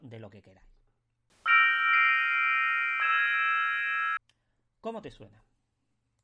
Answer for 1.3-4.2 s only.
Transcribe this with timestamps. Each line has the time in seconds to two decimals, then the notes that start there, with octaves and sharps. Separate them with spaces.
1.46 E6 F6 G6 A#6 D7 F7
1.93 C7 D#7
3.00 E6 G#6 E7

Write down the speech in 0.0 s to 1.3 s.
de lo que queráis.